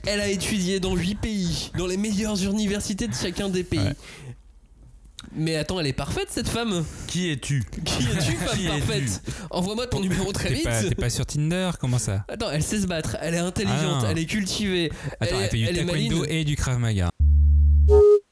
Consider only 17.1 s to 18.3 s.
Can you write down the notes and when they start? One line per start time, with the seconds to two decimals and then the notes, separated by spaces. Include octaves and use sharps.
17.20 D2
17.89 G#4